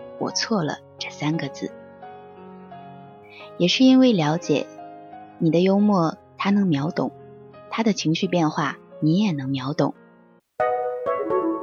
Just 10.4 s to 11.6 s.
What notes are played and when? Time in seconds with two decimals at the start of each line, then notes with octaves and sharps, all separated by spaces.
10.60 B4 D#5 F#5
10.83 B4
11.06 B4 C#5 E5
11.18 G#4
11.24 E4
11.30 F#4 A4 C#5
11.42 E4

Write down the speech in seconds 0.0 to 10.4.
“我错了”这三个字。也是因为了解你的幽默，他能秒懂；他的情绪变化，你也能秒懂。